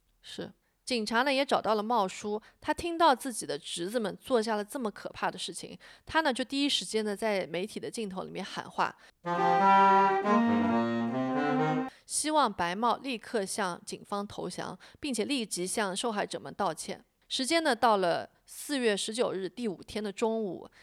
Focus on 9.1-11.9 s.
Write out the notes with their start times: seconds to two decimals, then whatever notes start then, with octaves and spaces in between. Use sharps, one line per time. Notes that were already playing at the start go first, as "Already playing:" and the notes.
9.26 F3
9.37 F3 G4
9.59 G3
10.24 G#3 A#3
10.47 G#2
10.58 G2
10.68 A#2 A#3
11.12 C3 C4
11.35 D3
11.57 D#3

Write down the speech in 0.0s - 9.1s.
是。警察呢也找到了茂叔，他听到自己的侄子们做下了这么可怕的事情，他呢就第一时间呢在媒体的镜头里面喊话，